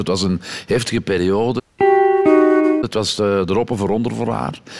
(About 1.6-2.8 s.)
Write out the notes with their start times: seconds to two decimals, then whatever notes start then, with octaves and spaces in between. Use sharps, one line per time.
1.80 F#4 G4
2.25 D#4 F#4
2.64 F#4